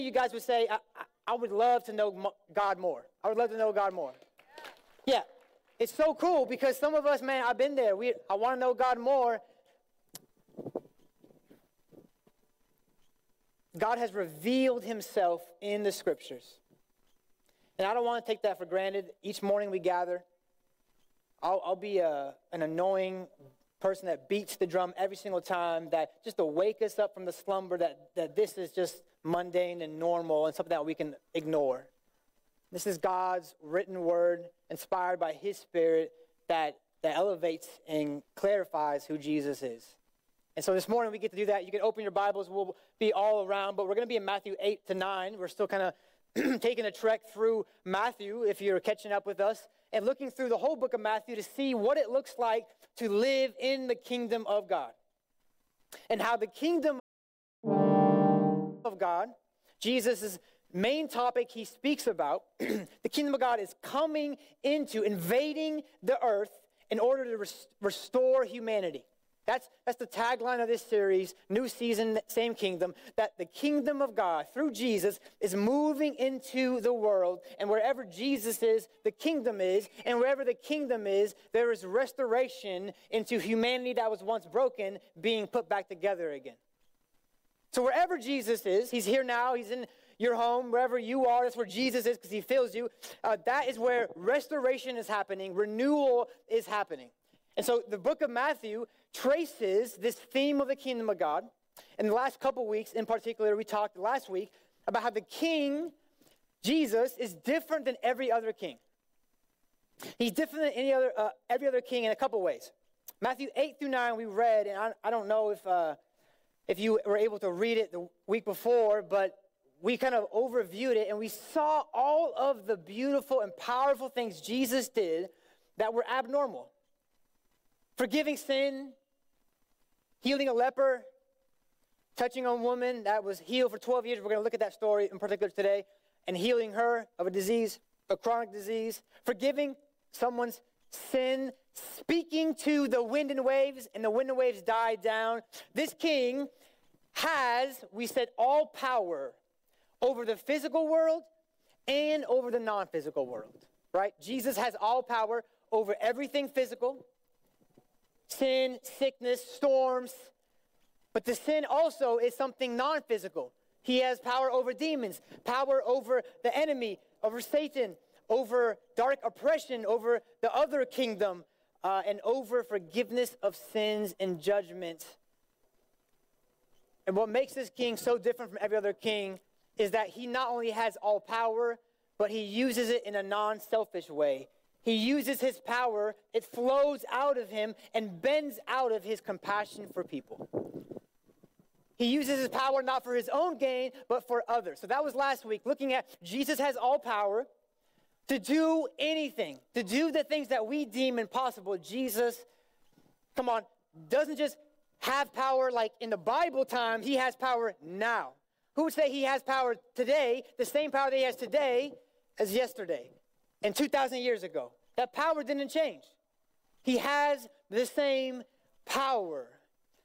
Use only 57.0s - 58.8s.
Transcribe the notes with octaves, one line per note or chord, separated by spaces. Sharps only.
D3 D#3 G3 A3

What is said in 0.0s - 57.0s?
of you guys would say, I, I, I would love to know God more? I would love to know God more. Yeah, it's so cool because some of us, man, I've been there. We, I want to know God more. God has revealed himself in the scriptures. And I don't want to take that for granted. Each morning we gather, I'll, I'll be a, an annoying person that beats the drum every single time, that just to wake us up from the slumber that, that this is just mundane and normal and something that we can ignore. This is God's written word, inspired by His Spirit, that, that elevates and clarifies who Jesus is. And so this morning we get to do that. You can open your Bibles. We'll be all around, but we're going to be in Matthew 8 to 9. We're still kind of taking a trek through Matthew if you're catching up with us and looking through the whole book of Matthew to see what it looks like to live in the kingdom of God. And how the kingdom